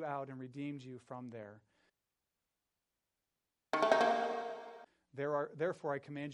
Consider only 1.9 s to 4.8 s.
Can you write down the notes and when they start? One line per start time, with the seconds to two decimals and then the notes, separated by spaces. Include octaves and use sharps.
3.73 D#3
3.82 A3
3.92 D#4
4.01 A#3